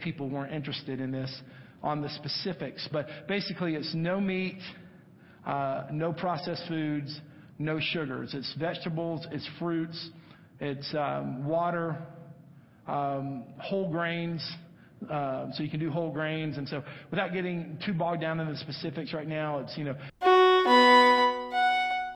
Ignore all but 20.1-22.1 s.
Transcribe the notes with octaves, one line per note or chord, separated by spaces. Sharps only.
F#4
B3 B5
F#5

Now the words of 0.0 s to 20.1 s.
people weren't interested in this on the specifics. But basically, it's no meat, uh, no processed foods, no sugars. It's vegetables, it's fruits, it's um, water, um, whole grains, uh, so you can do whole grains, and so without getting too bogged down in the specifics right now, it's you know